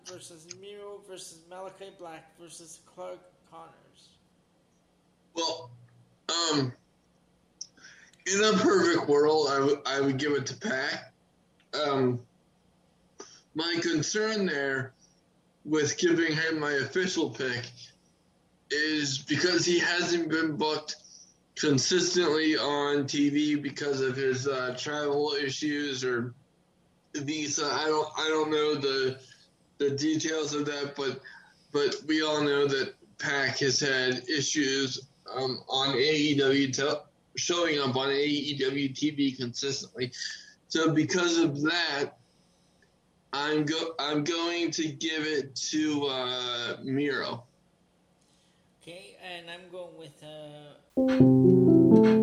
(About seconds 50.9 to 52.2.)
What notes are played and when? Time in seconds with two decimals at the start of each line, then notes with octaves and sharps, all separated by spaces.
50.97 C4
51.20 C3
51.44 F#3
51.67 E4
51.91 A3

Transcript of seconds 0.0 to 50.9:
versus Miro versus Malakai Black versus Clark Connors. Well, um, in a perfect world, I would I would give it to Pac. Um, my concern there with giving him my official pick is because he hasn't been booked consistently on TV because of his uh, travel issues or visa. I don't I don't know the the details of that, but but we all know that Pac has had issues um, on AEW te- showing up on AEW TV consistently. So because of that, I'm go I'm going to give it to uh, Miro. Okay, and I'm going with uh,